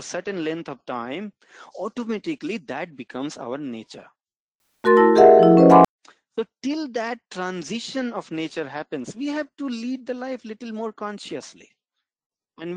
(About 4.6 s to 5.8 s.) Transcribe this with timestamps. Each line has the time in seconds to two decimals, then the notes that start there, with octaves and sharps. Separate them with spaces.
4.84 A3 F#4 A#4 C6 A6
4.97 E4 A5 E6 A#6
5.15 G4 G#4 A#4 D#5 E5 F#5
5.39 F3 E4
5.57 C#4 B4 C5 D#5
5.69 E5 F#5 G#5 B5 C6 D6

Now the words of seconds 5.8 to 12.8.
so till that transition of nature happens we have to lead the life little more consciously. And